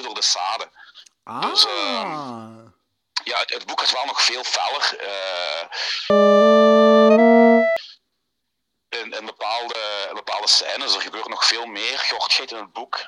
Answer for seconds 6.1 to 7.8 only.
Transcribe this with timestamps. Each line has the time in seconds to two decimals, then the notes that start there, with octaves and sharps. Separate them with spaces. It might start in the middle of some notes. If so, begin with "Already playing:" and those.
Already playing: G#3 D5
6.41 A3
7.10 D#5
7.18 A#3 E5